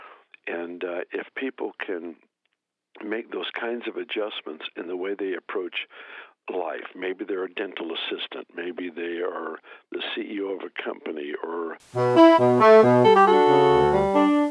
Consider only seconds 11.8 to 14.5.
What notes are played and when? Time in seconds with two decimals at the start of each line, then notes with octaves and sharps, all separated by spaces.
11.95 B2
12.17 E4
12.39 B2
12.60 A3
12.83 B2
13.04 G3 A4
13.16 G4
13.27 D4 F#4 A4
13.49 C#3
13.71 D2
13.93 G3
14.15 D4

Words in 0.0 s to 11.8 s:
And uh, if people can make those kinds of adjustments in the way they approach life. Maybe they're a dental assistant. Maybe they are the CEO of a company or